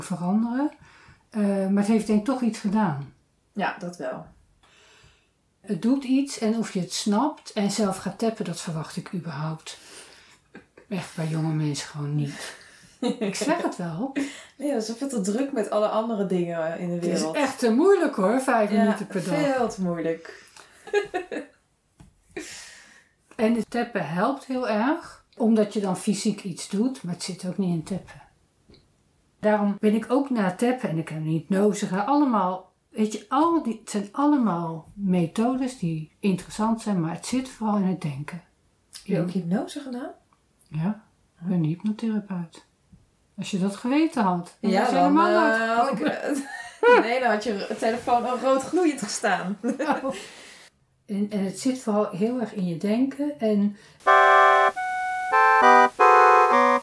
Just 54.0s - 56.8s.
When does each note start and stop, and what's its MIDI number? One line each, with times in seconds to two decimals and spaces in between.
54.07 54.68 67
54.07 54.68 72
54.07 54.68 74
54.07 54.68 76
54.07 54.68 78
54.76 55.31 78
55.32 55.61 69
55.32 55.61 72
55.32 55.61 79
55.32 55.61 81
55.62 55.85 59
55.62 55.85 67
55.62 55.85 75
55.62 55.85 83
55.62 55.85 86
55.62 55.85 90
56.00 56.52 66
56.00 56.52 68
56.00 56.52 69
56.00 56.52 71
56.00 56.52 72
56.00 56.52 80
56.52 56.76 59
56.52 56.76 73
56.52 56.76 82
56.52 56.76 84
56.52 56.76 86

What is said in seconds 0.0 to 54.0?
veranderen. Eh, maar het heeft denk ik toch iets gedaan. Ja, dat wel. Het doet iets en of je het snapt en zelf gaat tappen, dat verwacht ik überhaupt. Echt bij jonge mensen gewoon niet. Ik zeg het wel. Nee, dat is veel te druk met alle andere dingen in de Het is wereld. echt te moeilijk hoor, vijf minuten per dag. veel te moeilijk. En het tappen helpt heel erg, omdat je dan fysiek iets doet, maar het zit ook niet in tappen. Daarom ben ik ook na tappen, en ik heb niet hypnose allemaal, weet je, al die, het zijn allemaal methodes die interessant zijn, maar het zit vooral in het denken. Heb je ook hypnose gedaan? Ja, ik ben een hypnotherapeut. Als je dat geweten had, dan Ja, was je dan helemaal eh, had ik... nee, dan had je telefoon al rood gloeiend gestaan. En, en het zit vooral heel erg in je denken en